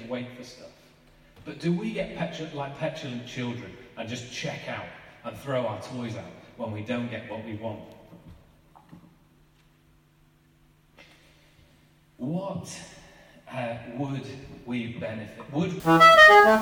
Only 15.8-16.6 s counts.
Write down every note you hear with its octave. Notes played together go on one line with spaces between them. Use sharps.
E3
E5
D#5
G#4
A3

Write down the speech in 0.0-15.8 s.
wait for stuff. But do we get petulant, like petulant children and just check out and throw our toys out when we don't get what we want? What uh, would we benefit? Would